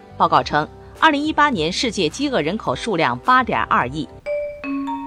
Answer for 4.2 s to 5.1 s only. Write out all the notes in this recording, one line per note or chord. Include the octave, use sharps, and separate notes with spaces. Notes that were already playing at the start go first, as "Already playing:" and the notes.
D5
C#4
A#5